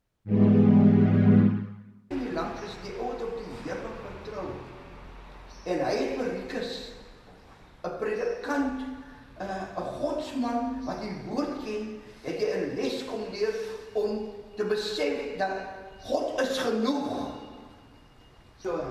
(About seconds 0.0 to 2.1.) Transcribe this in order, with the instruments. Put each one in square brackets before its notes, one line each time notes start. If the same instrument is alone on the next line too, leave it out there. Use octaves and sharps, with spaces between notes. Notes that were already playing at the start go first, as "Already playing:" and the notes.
[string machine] G#2 E3 G3 G#3 B3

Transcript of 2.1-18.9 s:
en die lank is die ou wat op die Here vertrou. En hy het vir Rikus 'n predikant, 'n uh, godsman wat die woord ken, het jy 'n les kom leer om te besef dat God is genoeg. So